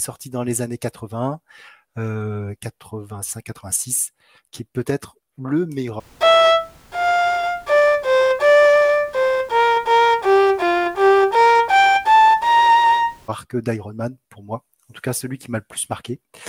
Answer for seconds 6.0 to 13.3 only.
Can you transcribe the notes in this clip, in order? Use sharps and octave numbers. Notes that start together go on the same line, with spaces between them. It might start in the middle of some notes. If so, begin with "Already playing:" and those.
E5
F5
D5
C5
D5
C5
A#4
A#4
G4
F4
G4
A#4
G5
A5
A#5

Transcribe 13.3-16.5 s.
arc d'Iron Man pour moi, en tout cas celui qui m'a le plus marqué,